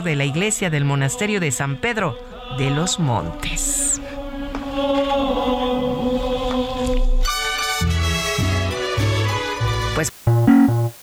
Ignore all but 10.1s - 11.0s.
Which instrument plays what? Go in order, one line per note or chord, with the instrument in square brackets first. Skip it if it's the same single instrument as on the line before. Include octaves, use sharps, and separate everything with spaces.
[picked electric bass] A#2
A#3 C#4
A#2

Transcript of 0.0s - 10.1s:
de la iglesia del monasterio de San Pedro de los Montes. Pues